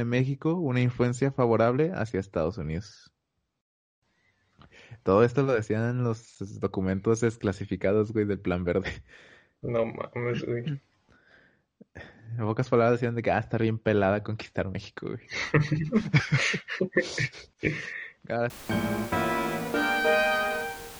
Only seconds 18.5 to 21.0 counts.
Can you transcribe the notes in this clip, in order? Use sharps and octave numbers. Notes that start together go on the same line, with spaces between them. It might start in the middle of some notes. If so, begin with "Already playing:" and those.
A#1 A2 G#3 G6 C#7
A1 A#3 B3 E4 F4 B4
G#3 D4 F4 A#4 G5
G#3 A#4 D#5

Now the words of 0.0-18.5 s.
de México una influencia favorable hacia Estados Unidos. Todo esto lo decían en los documentos desclasificados, güey, del Plan Verde. No mames, güey. En pocas palabras decían de que, ah, está bien pelada conquistar México, güey. Ahora